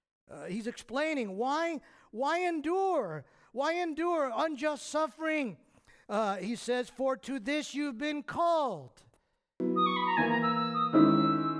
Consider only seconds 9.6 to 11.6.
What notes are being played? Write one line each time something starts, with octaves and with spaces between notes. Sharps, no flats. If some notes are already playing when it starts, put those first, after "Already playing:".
Already playing: F#3 B3 E4
D#6
C#6
B5
A#5
E3 A#3 E4 G#5
A#5
E6
E6
D#6
D#3 G#3 C#4 E4 E6